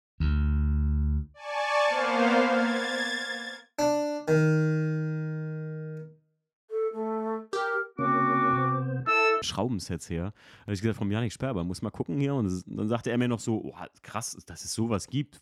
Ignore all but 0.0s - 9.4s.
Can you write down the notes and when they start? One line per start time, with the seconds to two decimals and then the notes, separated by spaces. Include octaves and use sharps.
0.20 D2
1.34 D5 G#5 A5 C#6
1.84 A#3 B3 C5 F5
2.43 G#6 A6
3.79 D4
4.28 D#3
6.70 A4
6.93 A3
7.53 G4 A#4
7.99 C#3 A#3 C4 C#4 F#4 D6
8.53 C3 B3 C5
9.07 E4 A4 E6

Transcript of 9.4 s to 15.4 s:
Schraubensets her? Da habe ich gesagt, vom Janik Sperber, muss mal gucken hier. Und dann sagte er mir noch so, oh, krass, dass es sowas gibt.